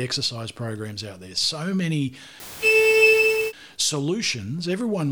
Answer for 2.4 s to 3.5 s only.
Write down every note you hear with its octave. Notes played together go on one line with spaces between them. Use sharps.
A4 E7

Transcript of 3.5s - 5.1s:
solutions. Everyone